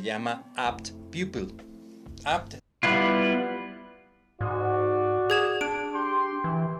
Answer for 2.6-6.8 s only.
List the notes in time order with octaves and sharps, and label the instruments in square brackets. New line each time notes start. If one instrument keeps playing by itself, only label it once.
[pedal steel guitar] G3 B3 E4 F4
[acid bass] G#2 [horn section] F#4 D5
[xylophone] G#4 G#6 E7
[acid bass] D4 [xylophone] D7
[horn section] G4 C6
[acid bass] E3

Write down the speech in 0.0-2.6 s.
llama Apt Pupil. Apt